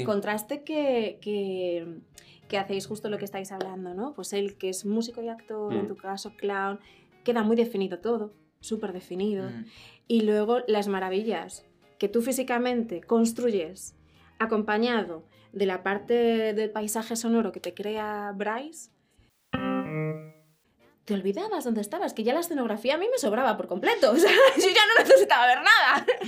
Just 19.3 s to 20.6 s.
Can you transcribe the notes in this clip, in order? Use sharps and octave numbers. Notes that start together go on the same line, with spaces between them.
G3 C4
D#3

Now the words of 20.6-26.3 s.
te olvidabas dónde estabas, que ya la escenografía a mí me sobraba por completo. O sea, yo ya no necesitaba ver nada.